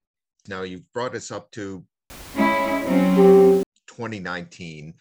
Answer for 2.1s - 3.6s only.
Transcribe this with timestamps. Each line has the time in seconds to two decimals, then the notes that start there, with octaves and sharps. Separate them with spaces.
2.35 G#3 C#4 E4
2.84 F#3 C4 C#4
3.17 G4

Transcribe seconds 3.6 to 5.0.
2019.